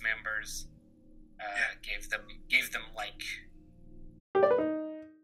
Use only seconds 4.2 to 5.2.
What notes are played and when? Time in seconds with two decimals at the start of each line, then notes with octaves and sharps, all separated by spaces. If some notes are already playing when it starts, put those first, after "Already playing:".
4.35 G4
4.43 D5
4.51 B4
4.58 D#4